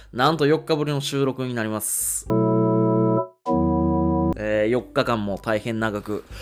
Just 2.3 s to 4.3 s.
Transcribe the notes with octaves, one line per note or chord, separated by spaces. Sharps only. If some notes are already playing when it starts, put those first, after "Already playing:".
Already playing: B2 F#3 A3 E4 A4
E2 D#3 F#3 B3 E4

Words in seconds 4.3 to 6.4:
えー、4日間も大変長く